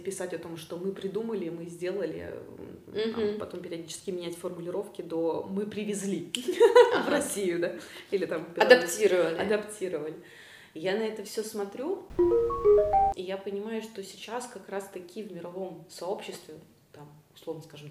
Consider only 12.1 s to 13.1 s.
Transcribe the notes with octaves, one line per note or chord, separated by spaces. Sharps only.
F4
A#4
C#6
G#4
D#5
G5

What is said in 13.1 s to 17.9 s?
и я понимаю, что сейчас как раз-таки в мировом сообществе, там, условно скажем,